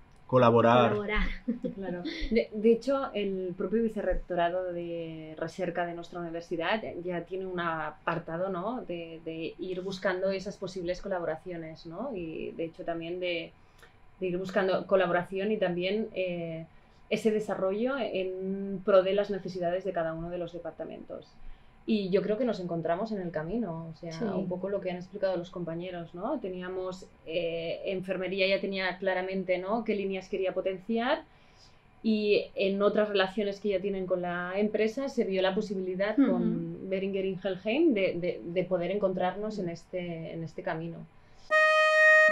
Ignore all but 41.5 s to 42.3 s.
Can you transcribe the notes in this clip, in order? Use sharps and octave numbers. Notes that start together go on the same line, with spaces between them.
D#5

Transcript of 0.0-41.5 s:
colaborar? colaborar. Claro. De, de, hecho, el propio vicerrectorado de recerca de nuestra universidad ya tiene un apartado ¿no? de, de ir buscando esas posibles colaboraciones, ¿no? Y de hecho también de, de ir buscando colaboración y también eh, ese desarrollo en pro de las necesidades de cada uno de los departamentos. Y yo creo que nos encontramos en el camino, o sea, sí. un poco lo que han explicado los compañeros, ¿no? Teníamos, eh, enfermería ya tenía claramente, ¿no? Qué líneas quería potenciar y en otras relaciones que ya tienen con la empresa se vio la posibilidad uh -huh. con Beringer Ingelheim de, de, de, poder encontrarnos en este, en este camino.